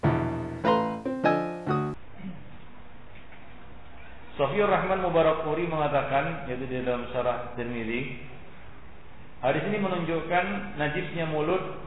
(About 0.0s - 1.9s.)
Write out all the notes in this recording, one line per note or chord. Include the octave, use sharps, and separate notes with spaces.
A#1 E2 B2
A1 B4 F5 A#5 C6
C4
F3 D4 D#5 G#5 E6
D2 F#4 D#6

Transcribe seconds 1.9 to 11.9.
Sofiur Rahman Mubarak Puri mengatakan yaitu di dalam syarah Tirmizi Hadis ini menunjukkan najisnya mulut,